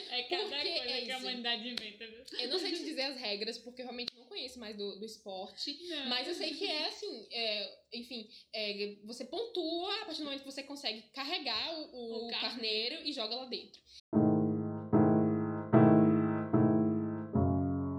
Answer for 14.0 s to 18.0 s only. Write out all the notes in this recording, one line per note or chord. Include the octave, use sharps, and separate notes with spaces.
G#2 D#3 A3 E4
G#2 D#3 A3 E4
G#2 D#3 A3 E4
G#2 D#3 A3 E4
F#2 C#3 G#3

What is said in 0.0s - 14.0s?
É cada coisa é que a humanidade inventa. viu? Eu não sei te dizer as regras, porque eu realmente não conheço mais do, do esporte. Não. Mas eu sei que é assim, é, enfim, é, você pontua a partir do momento que você consegue carregar o, o O carro. carneiro e joga lá dentro.